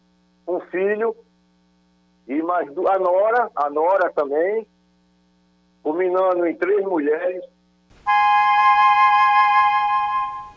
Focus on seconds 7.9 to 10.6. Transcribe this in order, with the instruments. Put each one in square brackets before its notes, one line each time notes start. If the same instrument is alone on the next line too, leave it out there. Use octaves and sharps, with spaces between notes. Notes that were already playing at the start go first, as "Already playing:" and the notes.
[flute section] G#5 C6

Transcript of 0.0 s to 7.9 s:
um filho e mais a nora, a nora também, culminando em três mulheres